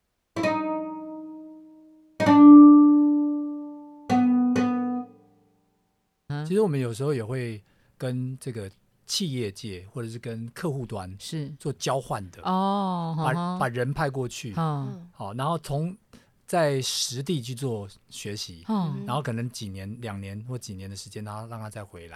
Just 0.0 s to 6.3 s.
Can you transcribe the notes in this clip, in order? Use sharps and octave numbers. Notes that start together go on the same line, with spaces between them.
E4
D#4
D#4
D4
B3
B3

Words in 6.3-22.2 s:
其实我们有时候也会跟这个企业界或者是跟客户端是。做交换的哦，把把人派过去，好，然后从在实地去做学习，嗯，然后可能几年、两年或几年的时间，然后让他再回来。